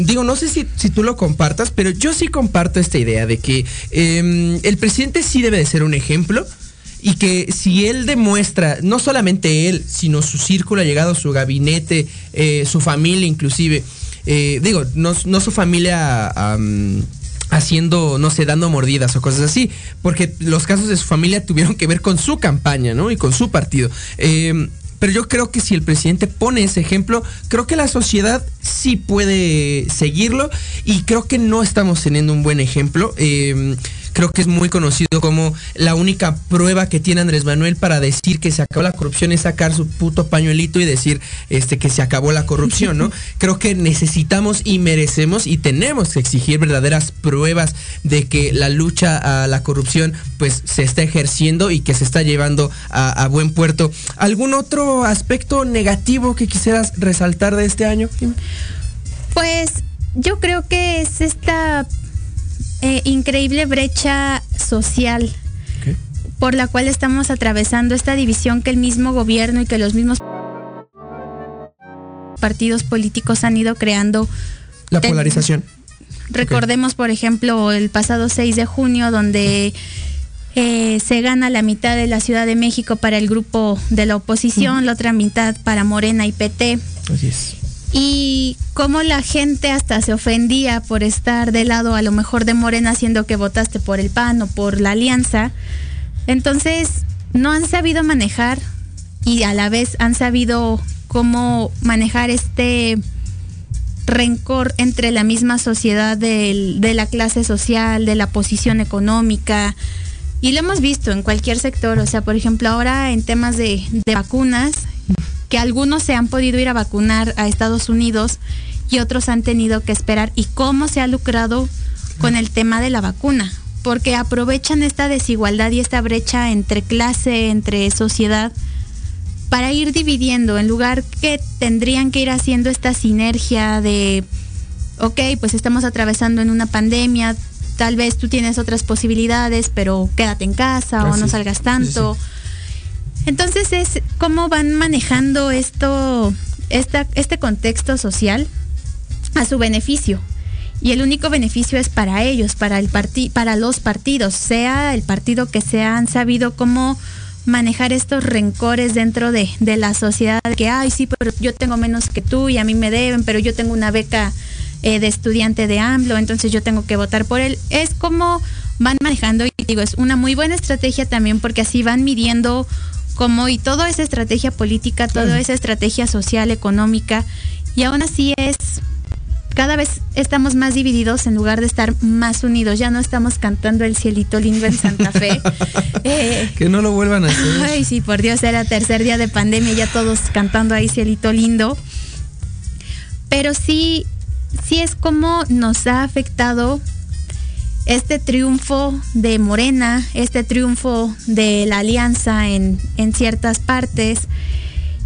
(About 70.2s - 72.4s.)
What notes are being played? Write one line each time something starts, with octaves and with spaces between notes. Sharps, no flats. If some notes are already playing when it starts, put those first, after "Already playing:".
Already playing: C3 F#3 A3 D#4
F#5
A#4
A4
D#2 D3 A3 G4
A#4
C5
D5
D#5
F#2 D#3 F#3 G5